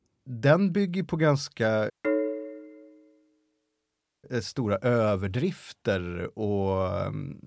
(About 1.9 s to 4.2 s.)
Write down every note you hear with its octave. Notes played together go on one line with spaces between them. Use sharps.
D#4 A4 C#5